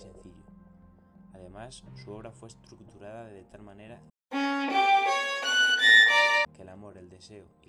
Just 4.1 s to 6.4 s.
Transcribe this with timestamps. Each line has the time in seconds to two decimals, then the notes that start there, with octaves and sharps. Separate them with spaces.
4.33 C#4
4.71 G4
5.08 C#5
5.45 F#6
5.80 A6 A#6
6.09 D5 A#5